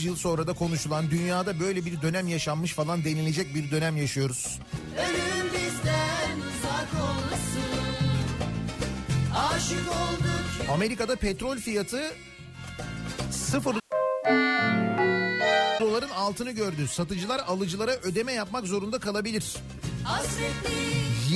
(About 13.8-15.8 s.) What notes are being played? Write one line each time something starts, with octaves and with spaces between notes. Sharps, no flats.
C5 D#5
C4 D4 A4 E5 F#5
A2 C3 F#3 F5
F#4 B4 G#5
A4 D#5 F5 G5